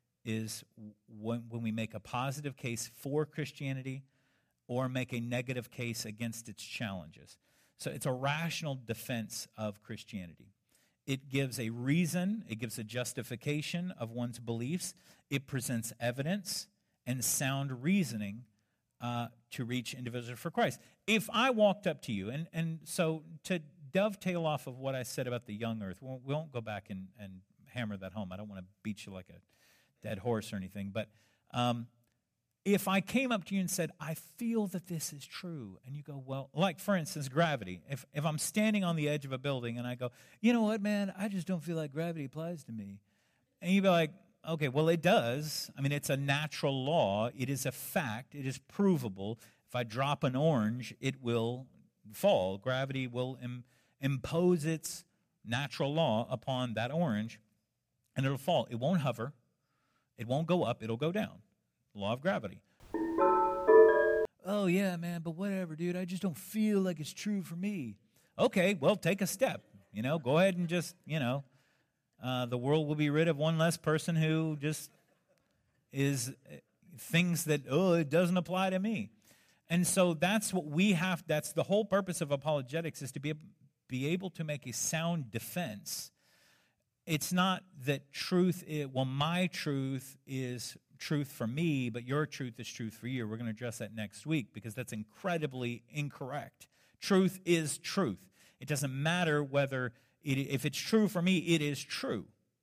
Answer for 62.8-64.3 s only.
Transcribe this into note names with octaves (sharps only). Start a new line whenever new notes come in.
E4
F#4 C#5 A5 E6
F4 G4 A4 D#5
D5